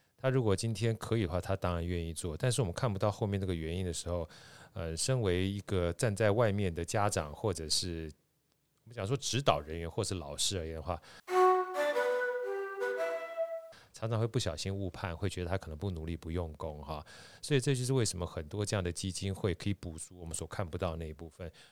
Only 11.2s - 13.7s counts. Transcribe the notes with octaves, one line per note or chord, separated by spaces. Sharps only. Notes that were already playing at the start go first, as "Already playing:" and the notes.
F#4
D5
B4
G4
B4
E5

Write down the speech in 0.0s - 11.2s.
他如果今天可以的话，他当然愿意做。但是我们看不到后面那个原因的时候，呃，身为一个站在外面的家长，或者是我们讲说指导人员或是老师而言的话，